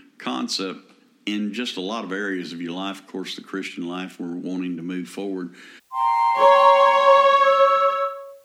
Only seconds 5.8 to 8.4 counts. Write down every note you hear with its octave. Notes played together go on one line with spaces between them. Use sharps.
G5 A#5 C6
C#5
E6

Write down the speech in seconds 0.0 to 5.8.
concept in just a lot of areas of your life. Of course, the Christian life, we're wanting to move forward.